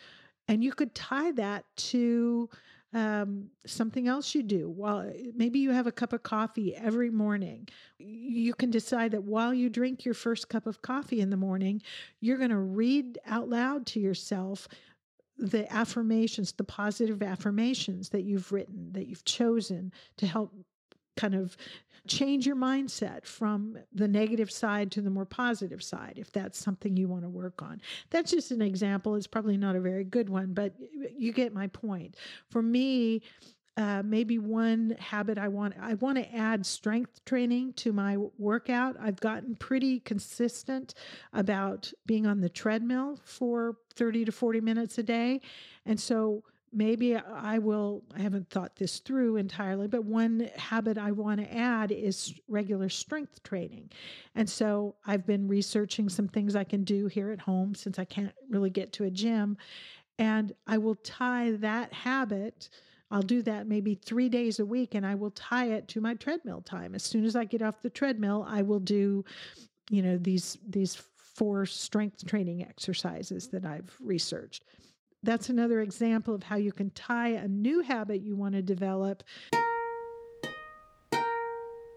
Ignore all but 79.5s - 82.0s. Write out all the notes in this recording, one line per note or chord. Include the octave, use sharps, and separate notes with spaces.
A#4
D#5
A#4 G5